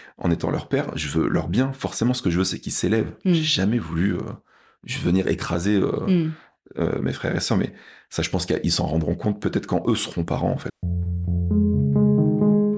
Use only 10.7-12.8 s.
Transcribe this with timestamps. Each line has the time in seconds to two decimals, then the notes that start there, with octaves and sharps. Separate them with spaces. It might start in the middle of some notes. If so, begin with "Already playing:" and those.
10.83 F2
11.05 F2
11.27 F2
11.51 G#3
11.74 C#3
11.96 G#3
12.18 D#3
12.41 G#3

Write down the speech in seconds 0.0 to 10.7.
en étant leur père, je veux leur bien. Forcément, ce que je veux, c'est qu'ils s'élèvent. Mm. J'ai jamais voulu euh, venir écraser euh, mm. euh, mes frères et sœurs, mais ça, je pense qu'ils s'en rendront compte peut-être quand eux seront parents, en fait.